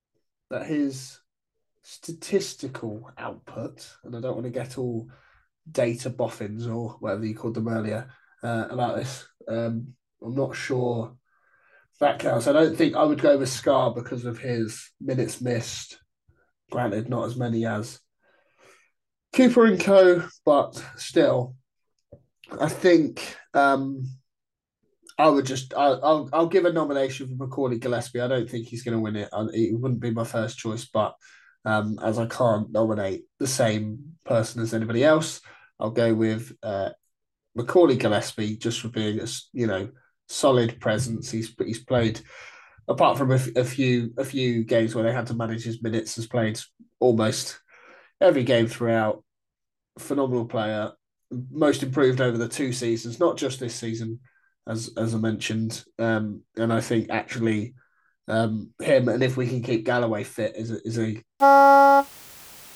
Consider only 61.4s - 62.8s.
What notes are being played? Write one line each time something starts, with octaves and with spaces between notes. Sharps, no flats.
C#4